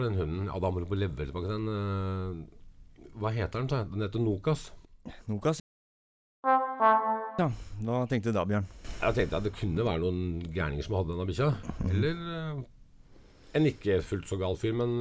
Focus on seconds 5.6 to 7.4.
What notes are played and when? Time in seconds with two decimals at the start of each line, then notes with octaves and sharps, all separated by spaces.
6.45 C4
6.80 A3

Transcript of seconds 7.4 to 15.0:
ja. Hva tenkte du da, Bjørn? Jeg tenkte at det kunne være noen gærninger som hadde denne bikkja. Eller eh, en ikke fullt så gal fyr, men